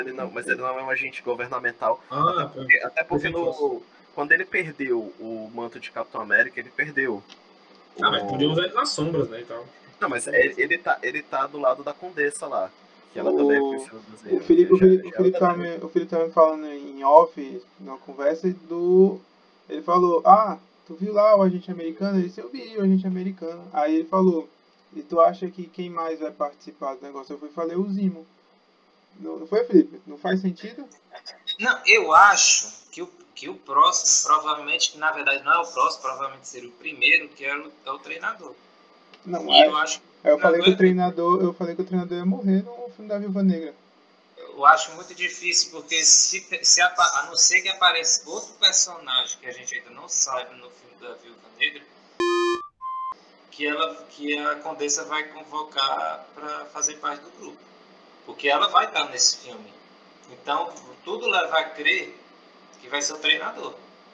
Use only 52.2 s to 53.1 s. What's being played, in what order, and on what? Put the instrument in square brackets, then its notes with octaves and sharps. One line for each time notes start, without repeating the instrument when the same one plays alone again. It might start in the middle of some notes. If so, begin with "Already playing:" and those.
Already playing: [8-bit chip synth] F4
[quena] D#6
D6
C6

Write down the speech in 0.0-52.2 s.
ele não. Mas ele não é um agente governamental. Ah, Até porque, até porque no, quando ele perdeu o manto de Capitão América, ele perdeu. Ah, mas o- podia usar ele nas sombras, né, e tal. Não, mas ele, ele, tá, ele tá do lado da Condessa lá. Que ela também é O- desenho. O Felipe, o Já- o Felipe, ela tava me, o Felipe tava me falando em off, na conversa, do. Ele falou, ah, tu viu lá o agente americano? Ele disse, eu vi o agente americano. Aí ele falou, e tu acha que quem mais vai participar do negócio? Eu fui falei o Zimo. Não, não foi, Felipe? Não faz sentido? Não, eu acho que o, que o próximo, provavelmente, que na verdade não é o próximo, provavelmente seria o primeiro, que é o, é o treinador. Não, E eu acho, aí eu falei que o treinador- treinador, eu falei que o treinador ia morrer no filme da Viúva Negra. Eu acho muito difícil, porque se, se apa- a não ser que apareça outro personagem que a gente ainda não sabe no filme da Viúva Negra,